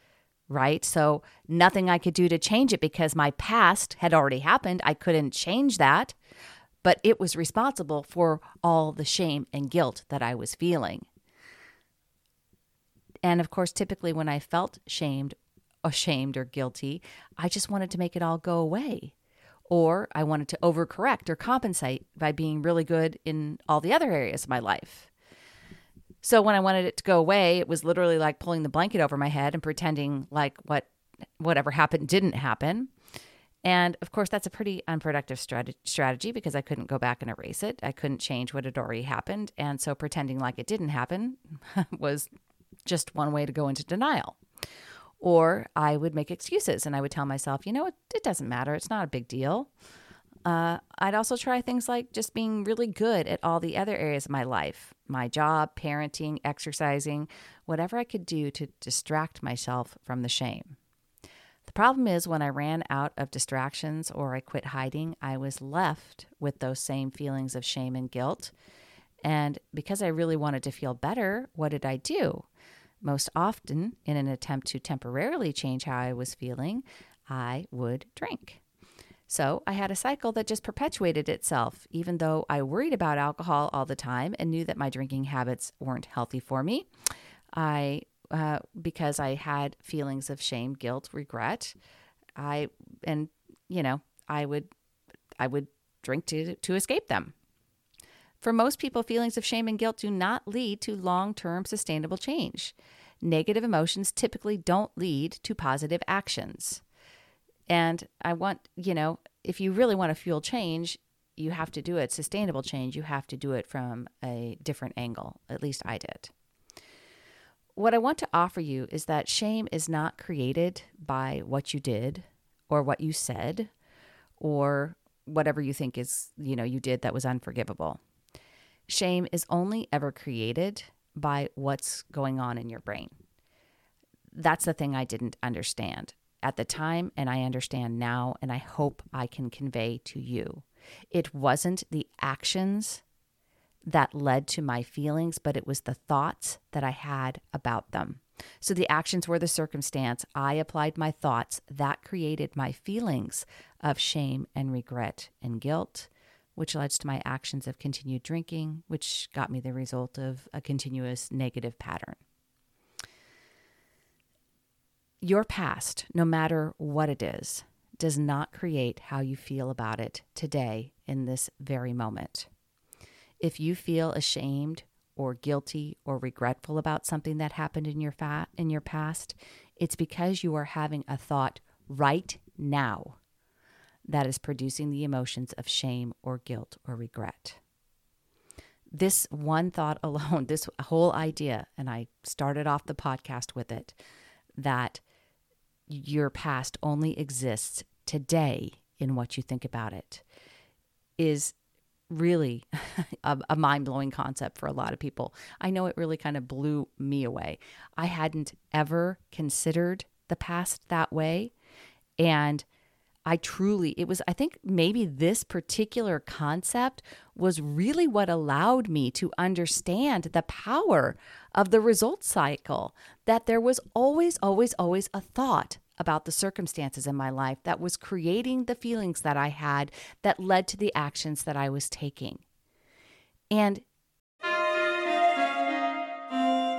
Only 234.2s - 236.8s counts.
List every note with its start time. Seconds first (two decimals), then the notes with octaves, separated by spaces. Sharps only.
234.42 F4 D#5
234.74 F4
235.05 D#4 F5
235.36 C#4
235.68 D#4
236.31 C4 F5